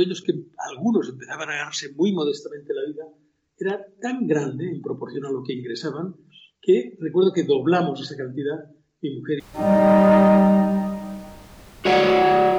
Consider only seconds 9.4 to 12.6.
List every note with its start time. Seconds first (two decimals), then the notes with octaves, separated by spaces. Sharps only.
9.57 G3 D#4
11.85 F#4 C#5 D5 F#5